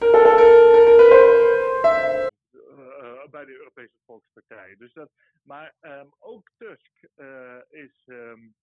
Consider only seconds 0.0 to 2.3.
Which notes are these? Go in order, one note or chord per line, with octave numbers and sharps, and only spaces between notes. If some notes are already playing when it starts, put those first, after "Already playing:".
A#4
A4
A4
A#4
A#4
A#4
B4
C5
E5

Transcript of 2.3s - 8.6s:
uh, bij de Europese Volkspartij. Dus dat, maar um, ook Tusk is. Um,